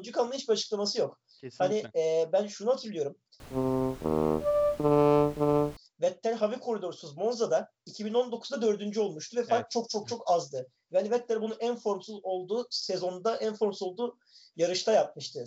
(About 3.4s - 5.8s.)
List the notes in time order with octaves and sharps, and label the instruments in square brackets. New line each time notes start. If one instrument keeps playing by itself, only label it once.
[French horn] C3
D#2
D5
D3
D3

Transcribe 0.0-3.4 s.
kalmanın hiçbir açıklaması yok. Kesinlikle. Hani e, ben şunu hatırlıyorum.